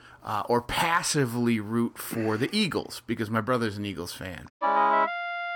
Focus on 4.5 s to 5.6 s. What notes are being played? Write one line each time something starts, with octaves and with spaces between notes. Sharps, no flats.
G#3 C#4 E4 D5
D#5
E5
F5